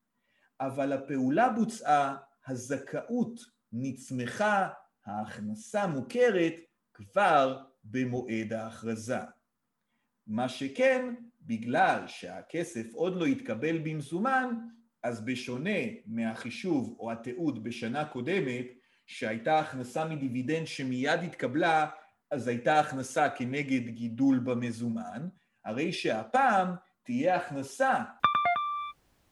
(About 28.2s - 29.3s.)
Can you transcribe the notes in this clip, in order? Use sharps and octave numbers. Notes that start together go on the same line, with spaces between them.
D6
D6
F5
D6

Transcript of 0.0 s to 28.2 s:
אבל הפעולה בוצעה, הזכאות נצמחה, ההכנסה מוכרת כבר במועד ההכרזה. מה שכן, בגלל שהכסף עוד לא התקבל במזומן, אז בשונה מהחישוב או התיעוד בשנה קודמת, שהייתה הכנסה מדיבידנד שמיד התקבלה, אז הייתה הכנסה כנגד גידול במזומן, הרי שהפעם תהיה הכנסה